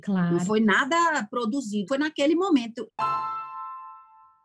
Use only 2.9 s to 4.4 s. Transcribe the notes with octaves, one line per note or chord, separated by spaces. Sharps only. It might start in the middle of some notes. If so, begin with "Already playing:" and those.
A5 C6 E6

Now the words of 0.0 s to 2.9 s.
Claro. Não foi nada produzido, foi naquele momento.